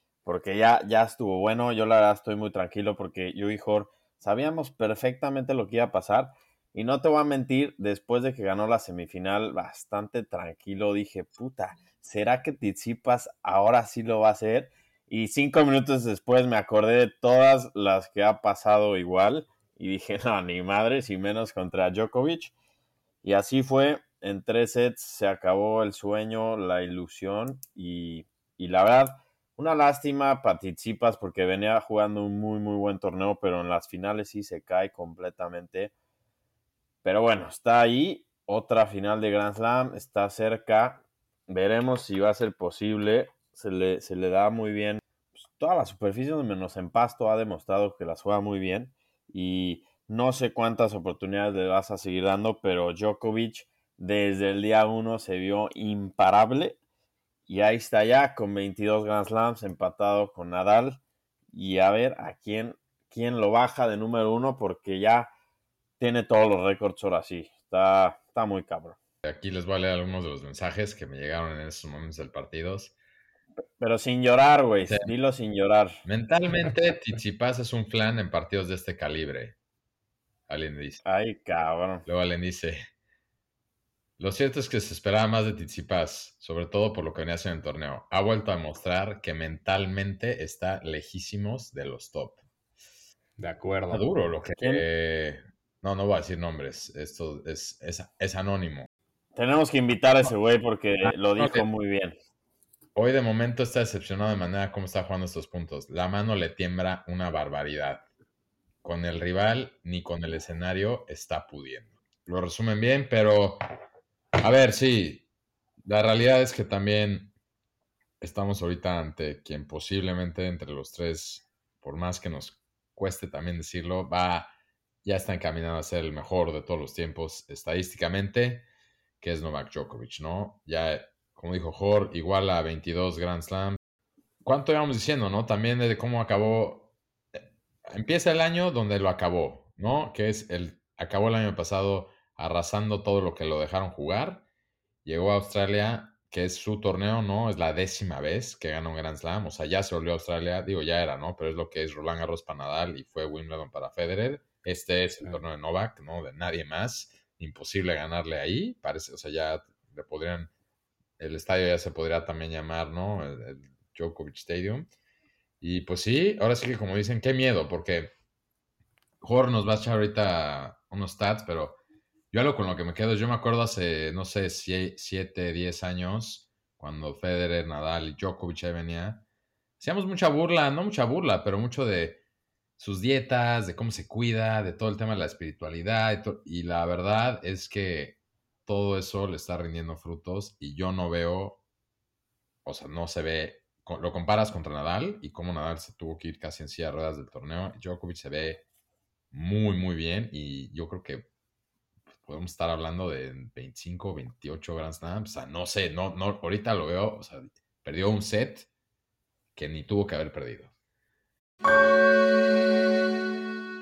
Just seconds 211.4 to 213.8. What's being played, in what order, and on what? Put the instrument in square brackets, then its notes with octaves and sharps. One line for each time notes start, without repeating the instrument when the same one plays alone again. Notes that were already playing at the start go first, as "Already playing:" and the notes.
[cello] A3 [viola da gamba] F#4 [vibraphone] C#5 [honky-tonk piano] C#6 G6